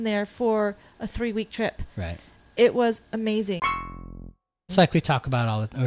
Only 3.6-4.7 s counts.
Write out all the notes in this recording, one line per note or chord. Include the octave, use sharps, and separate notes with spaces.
F1 C6 C#6 E6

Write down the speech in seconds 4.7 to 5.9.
It's like we talk about all, the,